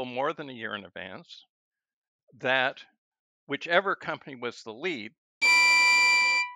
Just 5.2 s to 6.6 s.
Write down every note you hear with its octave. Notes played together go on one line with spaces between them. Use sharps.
B5 D7